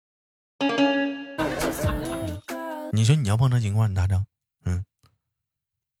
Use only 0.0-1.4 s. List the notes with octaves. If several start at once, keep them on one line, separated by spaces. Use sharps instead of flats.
C#4
A#3
C#4